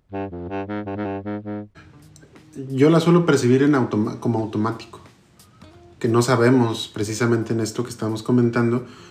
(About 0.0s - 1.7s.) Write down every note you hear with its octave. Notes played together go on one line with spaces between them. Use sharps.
G2
F2
G2
G#2
G2
G#2
G2
G#2
G#2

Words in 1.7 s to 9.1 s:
Yo la suelo percibir en como automático, que no sabemos precisamente en esto que estamos comentando.